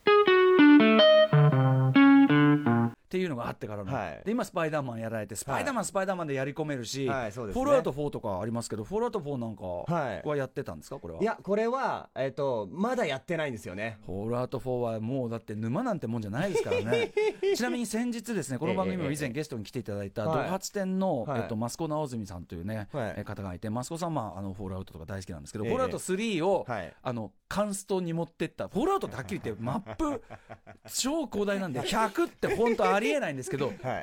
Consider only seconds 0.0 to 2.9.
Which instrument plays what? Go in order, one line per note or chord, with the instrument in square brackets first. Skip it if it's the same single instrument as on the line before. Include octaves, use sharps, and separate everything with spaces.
[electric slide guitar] G#4
F#4
D4
A3
D#5
D3
C3
C#4
D3
A#2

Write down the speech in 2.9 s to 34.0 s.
っっていうのがあってからの、はい。で今スパイダーマンやられてスパイダーマン、スパイダーマンでやり込めるし、はいね。フォールアウト4とかありますけどフォールアウト4なんかはい。はやってたんですか？これは。いや、これは、えっ、と、まだやってないんですよね。フォールアウト4はもうだって沼なんてもんじゃないですからね。ちなみに先日ですねこの番組も以前ゲストに来ていただいたはい。ド発展の、はい。えっと、益子直澄さんというね、方がいて益子さんは、まあ、あのフォールアウトとか大好きなんですけど、ええ。フォールアウト3を、はい。あのカンストに持ってった。フォールアウトってはっきり言ってマップ 超広大なんで100って本当ありえないんですけど、 はい。